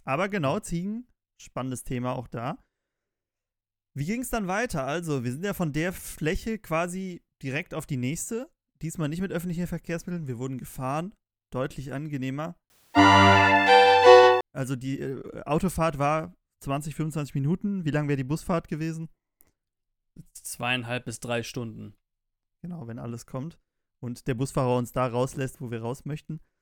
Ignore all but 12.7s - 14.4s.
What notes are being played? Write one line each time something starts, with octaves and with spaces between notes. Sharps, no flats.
G2 D4 F5 A#5 B5
A5
B4 G5
F#4 B4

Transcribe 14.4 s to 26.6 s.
Also, die äh, Autofahrt war 20, 25 Minuten. Wie lang wäre die Busfahrt gewesen? Zweieinhalb bis drei Stunden. Genau, wenn alles kommt. Und der Busfahrer uns da rauslässt, wo wir raus möchten.